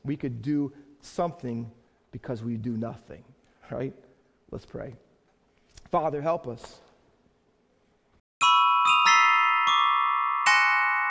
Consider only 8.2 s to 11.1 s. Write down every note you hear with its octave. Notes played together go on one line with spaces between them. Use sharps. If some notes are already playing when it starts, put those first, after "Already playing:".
B5 C#6 E6 D#7
D#6 D#7 F7
A#5 E6 A6 B6 C7 G7
C#6 D6
G#5 C6 F#6 A#6 C#7 E7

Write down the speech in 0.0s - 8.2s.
We could do something because we do nothing, right? Let's pray. Father, help us.